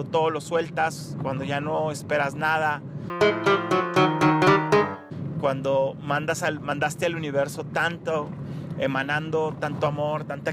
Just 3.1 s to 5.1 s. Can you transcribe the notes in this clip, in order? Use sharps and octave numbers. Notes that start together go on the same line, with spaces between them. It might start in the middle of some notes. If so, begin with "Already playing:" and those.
Already playing: F3
A2 G#3
F3 G3
F3 F#3
D#3 F#3
D#3 F#3
F#3
D#3 G3
G2 G#3